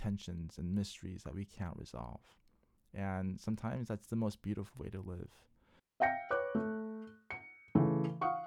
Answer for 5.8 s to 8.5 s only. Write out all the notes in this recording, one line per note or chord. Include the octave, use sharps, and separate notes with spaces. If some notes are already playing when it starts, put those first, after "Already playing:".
E5 F5 G5 A#6 C#7
B4 C#5 D6 F#6
A3
C#7
C#3 E3 A3
F5 F#5 C#6 D#6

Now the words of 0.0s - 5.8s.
tensions and mysteries that we can't resolve. And sometimes that's the most beautiful way to live.